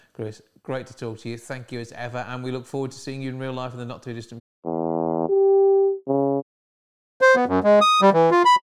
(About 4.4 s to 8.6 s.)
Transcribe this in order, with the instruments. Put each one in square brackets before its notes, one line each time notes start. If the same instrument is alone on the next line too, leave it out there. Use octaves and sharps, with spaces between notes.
[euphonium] E2
G4
C#3
[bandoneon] C5
B3
F#2
G#3
D#6
G3
E3
F4
B5